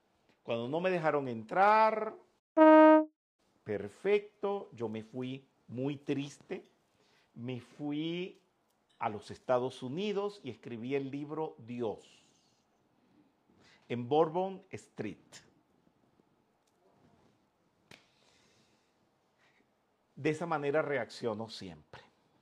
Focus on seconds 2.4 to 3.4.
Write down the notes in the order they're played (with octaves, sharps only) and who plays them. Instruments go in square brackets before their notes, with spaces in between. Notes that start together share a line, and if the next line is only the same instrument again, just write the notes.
[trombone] D#4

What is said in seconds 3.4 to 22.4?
perfecto, yo me fui muy triste, me fui a los Estados Unidos y escribí el libro Dios en Bourbon Street. De esa manera reacciono siempre.